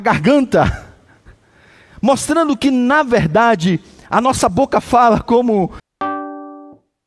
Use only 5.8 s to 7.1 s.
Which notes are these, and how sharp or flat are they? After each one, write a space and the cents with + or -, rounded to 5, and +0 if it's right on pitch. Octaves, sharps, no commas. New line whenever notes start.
D4 -15 G4 -20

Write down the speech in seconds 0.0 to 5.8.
garganta, mostrando que, na verdade, a nossa boca fala, como